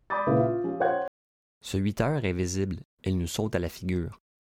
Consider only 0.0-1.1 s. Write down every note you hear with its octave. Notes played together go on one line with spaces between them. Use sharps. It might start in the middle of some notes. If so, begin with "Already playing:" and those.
D5 B5 D6 D#6 G6 A6
A#1 C#3 E4 B4 E5
F4
F3 C#4 F4 G4
C5 C#5 F#5 G5 F#6 G#6